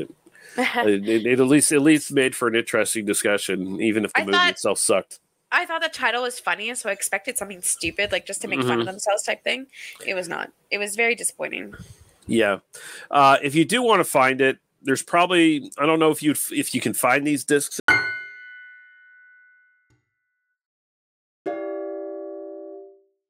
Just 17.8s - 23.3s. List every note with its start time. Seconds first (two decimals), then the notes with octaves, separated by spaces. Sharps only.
17.88 F#6 C7
21.46 E4 G4 D5 F5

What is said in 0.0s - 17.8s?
it. it, it, it at least at least made for an interesting discussion, even if the I movie thought- itself sucked. I thought the title was funny, so I expected something stupid, like just to make fun Mhm. of themselves type thing. It was not. It was very disappointing. Yeah. Uh, if you do want to find it, there's probably I don't know if you if you can find these discs